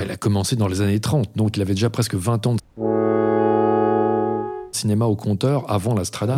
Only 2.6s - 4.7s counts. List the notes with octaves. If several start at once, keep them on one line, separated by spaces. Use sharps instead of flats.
A2 F#4 G#4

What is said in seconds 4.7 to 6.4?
cinéma au compteur avant La Strada.